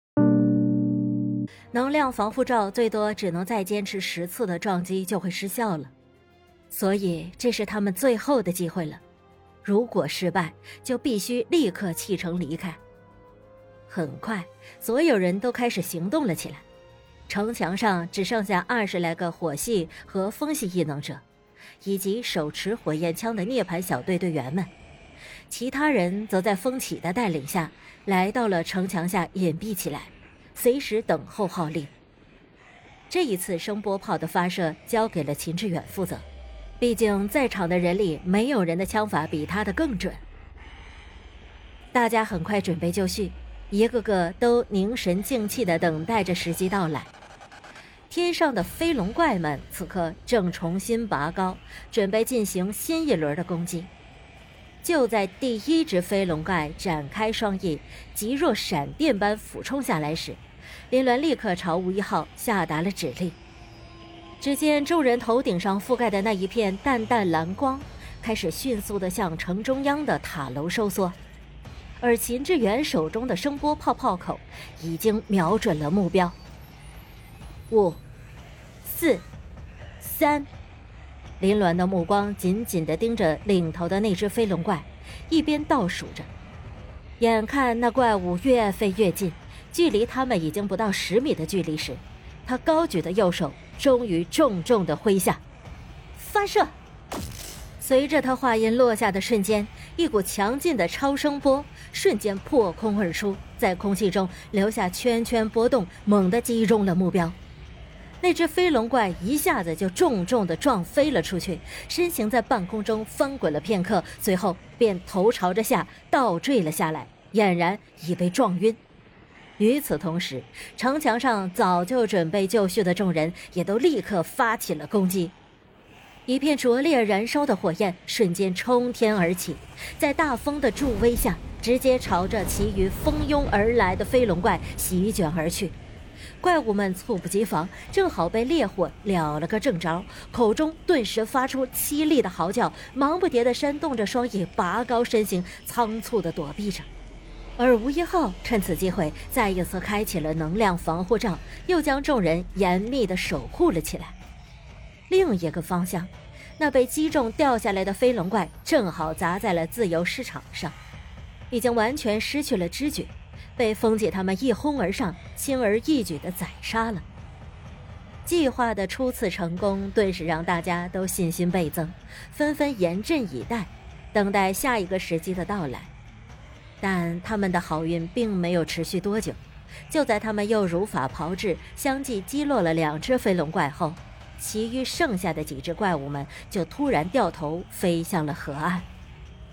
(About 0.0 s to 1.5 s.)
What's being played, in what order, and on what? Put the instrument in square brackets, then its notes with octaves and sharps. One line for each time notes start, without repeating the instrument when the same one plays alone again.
[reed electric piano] B2 G3 A#3 D4